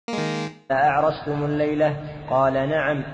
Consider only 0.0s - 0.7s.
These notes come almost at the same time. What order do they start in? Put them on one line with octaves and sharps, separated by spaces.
A#3 G#3 D#3